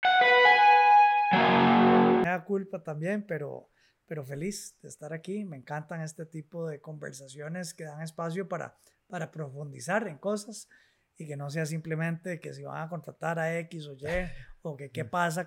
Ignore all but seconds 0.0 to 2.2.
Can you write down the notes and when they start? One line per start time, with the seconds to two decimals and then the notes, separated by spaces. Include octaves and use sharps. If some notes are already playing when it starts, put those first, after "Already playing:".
0.05 F#5
0.21 B4
0.45 G#5
1.33 F#3 A#3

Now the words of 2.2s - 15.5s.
da culpa también, pero, pero feliz de estar aquí. Me encantan este tipo de conversaciones que dan espacio para, para profundizar en cosas y que no sea simplemente que si van a contratar a X o Y o que qué pasa